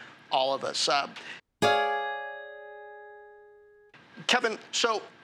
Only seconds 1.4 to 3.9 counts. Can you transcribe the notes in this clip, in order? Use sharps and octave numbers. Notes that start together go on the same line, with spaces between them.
G#4 C#5 D5 F5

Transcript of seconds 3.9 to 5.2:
Kevin, so